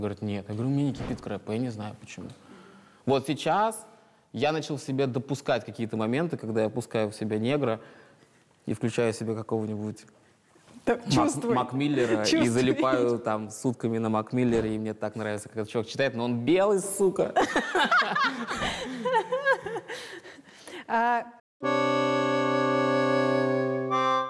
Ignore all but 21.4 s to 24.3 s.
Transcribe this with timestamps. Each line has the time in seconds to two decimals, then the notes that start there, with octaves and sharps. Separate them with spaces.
21.63 C3 D4 C#5
23.91 C4 D6